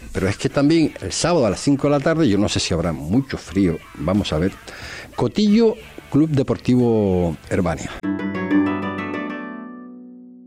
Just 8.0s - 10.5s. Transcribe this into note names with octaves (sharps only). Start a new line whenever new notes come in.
G2 E4
G2 B4
F#3 C#5
G2 D5
B3 E5
B3 D5
A3 E5
A3 D5
A3 D5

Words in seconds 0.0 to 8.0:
Pero es que también el sábado a las 5 de la tarde, yo no sé si habrá mucho frío. Vamos a ver. Cotillo Club Deportivo Herbania.